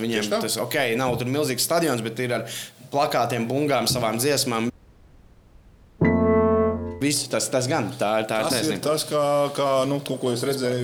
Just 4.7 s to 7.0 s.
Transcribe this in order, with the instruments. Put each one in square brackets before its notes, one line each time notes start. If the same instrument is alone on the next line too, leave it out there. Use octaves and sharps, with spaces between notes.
[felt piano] F2 A#3 B6 [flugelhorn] A3